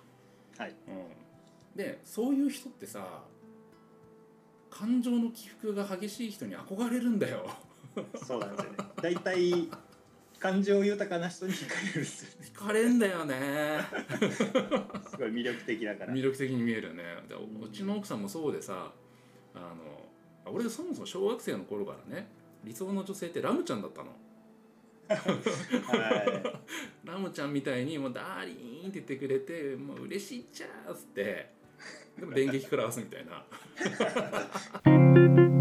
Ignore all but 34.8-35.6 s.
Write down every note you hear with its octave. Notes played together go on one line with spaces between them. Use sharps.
C#3 F3 C4 D#4
F4
F4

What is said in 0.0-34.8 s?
はい、うん、でそういう人ってさ感情の起伏が激しい人に憧れるんだよ。そうなんですよね。だいたい感情豊かな人に惹かれるんですよね。惹かれんだよね。すごい魅力的だから。魅力的に見えるよね。でうちの奥さんもそうでさあの俺そもそも小学生の頃からね理想の女性ってラムちゃんだったの。はい、ラムちゃんみたいにもうダーリーンって言ってくれてもう嬉しいっちゃーっつってでも電撃食らわすみたいな